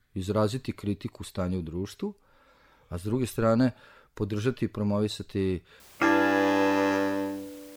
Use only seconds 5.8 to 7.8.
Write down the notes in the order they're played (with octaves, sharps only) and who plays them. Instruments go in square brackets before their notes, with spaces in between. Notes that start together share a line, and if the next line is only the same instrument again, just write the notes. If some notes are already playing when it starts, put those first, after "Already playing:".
[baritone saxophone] G2 [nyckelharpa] D4 B4 [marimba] E4 [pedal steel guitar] F5 G#5 A5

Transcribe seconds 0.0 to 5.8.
izraziti kritiku stanja u društvu, a s druge strane podržati i promovisati